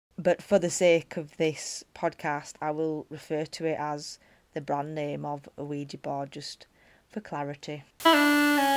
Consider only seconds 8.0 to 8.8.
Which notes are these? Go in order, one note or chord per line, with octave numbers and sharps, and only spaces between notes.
E4
D4
C#4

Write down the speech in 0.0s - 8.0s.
But for the sake of this podcast, I will refer to it as the brand name of a Ouija board just for clarity.